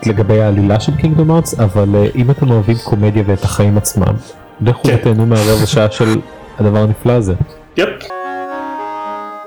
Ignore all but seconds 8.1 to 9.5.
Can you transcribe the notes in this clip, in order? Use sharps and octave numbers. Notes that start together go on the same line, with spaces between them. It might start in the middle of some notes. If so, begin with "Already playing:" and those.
Already playing: F#4 C#5
C#4
D#4
G#4
G#3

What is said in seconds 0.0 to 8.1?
לגבי העלילה של קינגדום ארץ אבל uh, אם אתם אוהבים קומדיה ואת החיים עצמם לכו כן. ותהנו מהרבע שעה של הדבר הנפלא הזה. יפ.